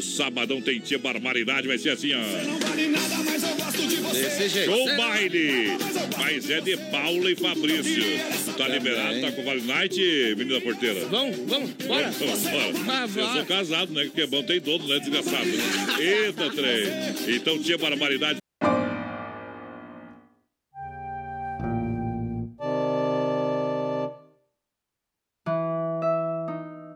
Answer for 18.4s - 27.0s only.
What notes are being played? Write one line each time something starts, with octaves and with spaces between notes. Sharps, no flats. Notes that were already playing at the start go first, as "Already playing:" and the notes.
A#1 E2 G#2 C5 D5
D#2 C#3 G5
A1 A#2
C3 D#3 D5 A5
E3
E5
D#4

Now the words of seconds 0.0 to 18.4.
sabadão tem tia barbaridade, vai ser assim, ó. Vale nada, mas eu gosto de você. Desse jeito. Show baile! Mas é de Paula e Fabrício. Tá liberado, tá com o Vale Night, Menina Porteira? Vamos, vamos, bora. Vamos, bora. Eu sou casado, né? Que é bom, tem dono, né? Desgraçado. Eita, trem. Então, tia Barbaridade